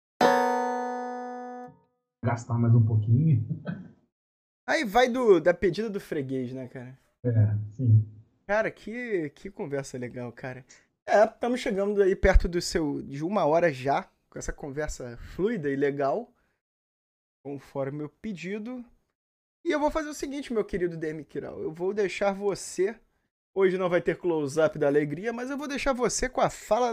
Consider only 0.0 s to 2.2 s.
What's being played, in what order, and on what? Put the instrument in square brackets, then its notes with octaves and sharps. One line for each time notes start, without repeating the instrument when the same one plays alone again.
[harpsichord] B3 [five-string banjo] A4 A#4 C#5